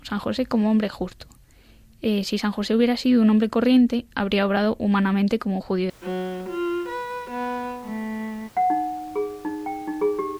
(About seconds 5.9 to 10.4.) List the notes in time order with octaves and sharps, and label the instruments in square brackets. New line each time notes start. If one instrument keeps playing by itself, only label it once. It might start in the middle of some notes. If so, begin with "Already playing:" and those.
[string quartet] F#3
F4
B4
B3
A3
[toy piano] F#5
D#4
G#4
D#4
G5
D#4
G#4
G4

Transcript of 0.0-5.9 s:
San José como hombre justo. Eh, si San José hubiera sido un hombre corriente, habría obrado humanamente como un judío